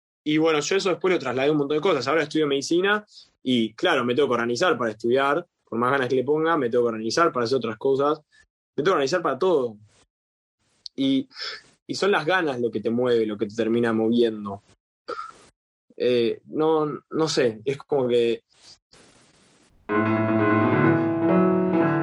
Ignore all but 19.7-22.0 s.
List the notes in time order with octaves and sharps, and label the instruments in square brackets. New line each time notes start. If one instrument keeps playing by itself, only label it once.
[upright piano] G#2
A2
A2
A2
A2
G#2
A2
B2
D3
E3
E3
F#3
E3
D3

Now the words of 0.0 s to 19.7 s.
y bueno, yo eso después lo trasladé un montón de cosas. Ahora estudio medicina y claro, me tengo que organizar para estudiar, por más ganas que le ponga, me tengo que organizar para hacer otras cosas, me tengo que organizar para todo. Y, y son las ganas lo que te mueve, lo que te termina moviendo. Eh, no, no sé, es como que